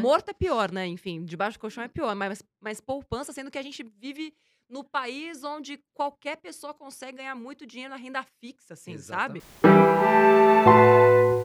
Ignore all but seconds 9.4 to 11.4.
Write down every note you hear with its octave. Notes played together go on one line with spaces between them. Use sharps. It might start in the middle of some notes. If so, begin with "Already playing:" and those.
E3 G3 G4
A3 G4 A5
A2 F#4 B4 C6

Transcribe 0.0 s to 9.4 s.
Morto é pior, né? Enfim, debaixo do colchão é pior. Mas, mas poupança, sendo que a gente vive no país onde qualquer pessoa consegue ganhar muito dinheiro na renda fixa, assim, sabe?